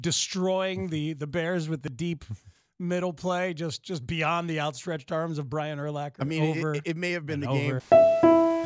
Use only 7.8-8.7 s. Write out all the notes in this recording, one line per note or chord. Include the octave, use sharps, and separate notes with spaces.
E5
E4